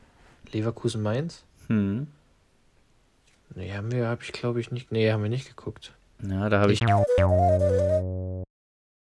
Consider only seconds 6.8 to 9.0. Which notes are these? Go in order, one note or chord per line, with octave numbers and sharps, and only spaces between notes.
A#2
G#2 F5
D5
B4
F#2 D5
D#5
F5
D#5
D5
B4
D5
D#5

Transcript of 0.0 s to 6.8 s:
Leverkusen Mainz? Hm. Nee, haben wir, habe ich glaube ich nicht. Nee, haben wir nicht geguckt. Ja, da habe ich.